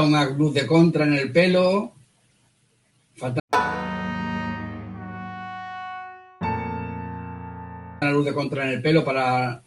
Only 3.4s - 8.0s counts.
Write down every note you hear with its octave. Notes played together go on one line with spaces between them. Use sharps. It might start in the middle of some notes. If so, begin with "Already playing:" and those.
D#2 G#2 F#3 A3 B3 D#4 B4
F#4
F2 A#2 A3 A5 C#7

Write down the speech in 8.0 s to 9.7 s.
una luz de contra en el pelo para